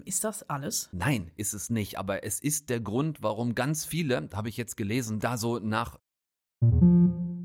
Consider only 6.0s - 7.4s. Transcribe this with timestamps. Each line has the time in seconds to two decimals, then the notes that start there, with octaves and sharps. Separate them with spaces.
6.62 A#2
6.71 E2
6.81 F3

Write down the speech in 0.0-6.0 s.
Ist das alles? Nein, ist es nicht. Aber es ist der Grund, warum ganz viele, habe ich jetzt gelesen, da so nach